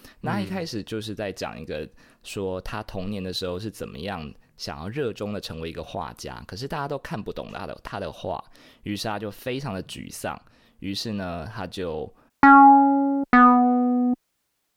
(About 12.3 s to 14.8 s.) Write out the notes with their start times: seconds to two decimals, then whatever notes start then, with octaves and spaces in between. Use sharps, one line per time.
12.43 C#4
13.33 B3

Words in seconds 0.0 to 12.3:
那一开始就是在讲一个说他童年的时候是怎么样想要热衷的成为一个画家，可是大家都看不懂他的他的画，于是他就非常的沮丧，于是呢他就